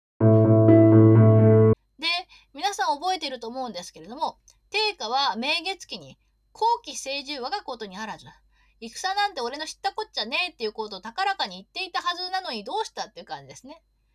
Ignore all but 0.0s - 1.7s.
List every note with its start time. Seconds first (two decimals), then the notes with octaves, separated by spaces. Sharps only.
0.20 A2
0.44 A2
0.68 E4
0.92 A2
1.15 A2
1.39 A3